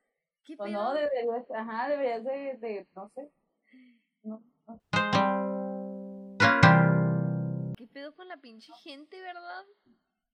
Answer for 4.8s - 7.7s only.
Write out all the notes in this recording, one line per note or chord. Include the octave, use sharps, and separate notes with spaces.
G#3 C5
G3 C4
A#3 C#4 F4 A#4 B4
C3 E3 G3 F4 G4 C5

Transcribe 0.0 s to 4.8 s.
¿Qué O pedo? no, deberías, ajá, deberías de, de, no sé. No, no.